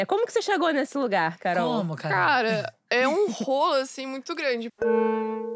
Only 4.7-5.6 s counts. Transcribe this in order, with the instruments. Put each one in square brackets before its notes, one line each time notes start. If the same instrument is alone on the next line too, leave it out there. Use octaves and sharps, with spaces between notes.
[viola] A3 [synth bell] A#4